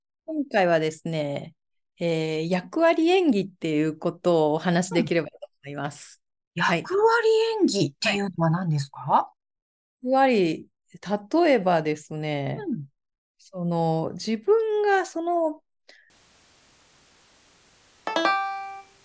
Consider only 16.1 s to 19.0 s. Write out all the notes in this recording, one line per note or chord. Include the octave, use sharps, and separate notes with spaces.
A4
E4
G4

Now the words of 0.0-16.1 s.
今回はですね、えー役割演技っていうことをお話しできればと思います。はい役割演技っていうのは何ですか、役割、例えばですね、うんその、自分がその、